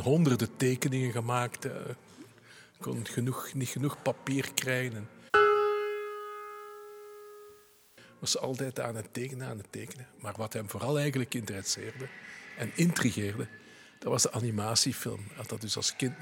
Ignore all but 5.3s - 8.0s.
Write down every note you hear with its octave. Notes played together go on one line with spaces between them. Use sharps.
G#4 E6 F#6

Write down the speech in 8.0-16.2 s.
was altijd aan het tekenen, aan het tekenen. Maar wat hem vooral eigenlijk interesseerde en intrigeerde, dat was de animatiefilm. Hij had dat dus als kind